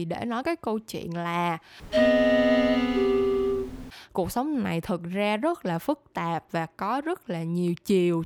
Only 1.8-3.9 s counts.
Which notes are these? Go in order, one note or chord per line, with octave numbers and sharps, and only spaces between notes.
B3 C4 G#4 D#5
G4